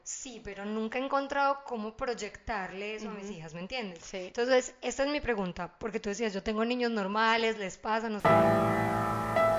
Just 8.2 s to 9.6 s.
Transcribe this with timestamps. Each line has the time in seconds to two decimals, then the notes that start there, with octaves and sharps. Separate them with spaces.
8.25 A#1 A2 E3 G3 E5
9.36 E5